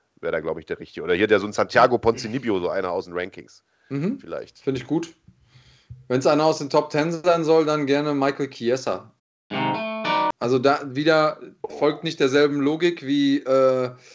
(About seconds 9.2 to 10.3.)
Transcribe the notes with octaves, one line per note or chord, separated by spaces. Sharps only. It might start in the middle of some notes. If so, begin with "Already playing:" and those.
G#2 C3 D#3
A3
D#4 F#4 B4 D5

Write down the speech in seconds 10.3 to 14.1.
Also da wieder folgt nicht derselben Logik wie äh,